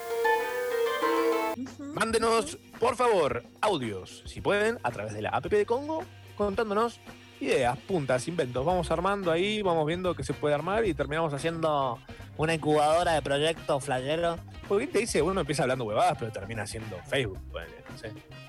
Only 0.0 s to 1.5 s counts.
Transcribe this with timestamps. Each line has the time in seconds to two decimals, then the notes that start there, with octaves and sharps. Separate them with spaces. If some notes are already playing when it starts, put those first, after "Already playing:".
Already playing: A#3 F4
0.10 A#4
0.24 A4 B4
0.40 B3 D#4 G4
0.70 A#4 C5
0.86 C5 D5
1.02 A3 C4 E4 A#4 C5
1.16 A#4
1.32 A4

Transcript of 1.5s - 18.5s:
Mándenos, por favor, audios, si pueden, a través de la app de Congo, contándonos ideas, puntas, inventos. Vamos armando ahí, vamos viendo qué se puede armar y terminamos haciendo una incubadora de proyectos flayeros. Porque te dice, uno empieza hablando huevadas, pero termina haciendo Facebook. ponele, no sé.